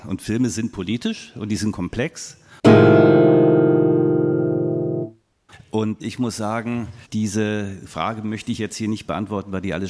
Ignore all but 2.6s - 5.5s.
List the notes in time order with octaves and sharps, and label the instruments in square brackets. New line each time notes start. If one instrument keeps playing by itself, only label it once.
[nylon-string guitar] A2 C3 D#3 F3 G#3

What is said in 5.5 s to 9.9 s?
Und ich muss sagen, diese Frage möchte ich jetzt hier nicht beantworten, weil die alles